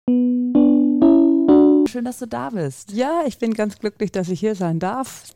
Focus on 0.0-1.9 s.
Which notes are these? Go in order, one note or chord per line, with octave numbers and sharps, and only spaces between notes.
B3
B3 D4
C#4 E4
D4 F#4